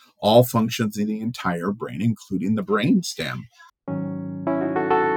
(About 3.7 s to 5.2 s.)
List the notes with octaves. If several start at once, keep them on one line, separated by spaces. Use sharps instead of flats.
G#2 D#3 F#3 C#4
C#4 E4
D#4 F#4
F#4 A4
F#4 A4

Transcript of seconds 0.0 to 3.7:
all functions in the entire brain, including the brain stem.